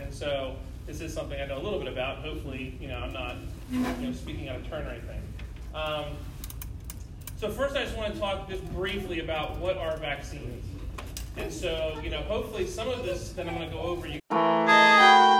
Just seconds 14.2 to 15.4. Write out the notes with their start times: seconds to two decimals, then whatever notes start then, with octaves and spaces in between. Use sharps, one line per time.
14.31 E3 A3 A#4
14.68 G#4 D#5 A5
15.00 F#4 G5 B5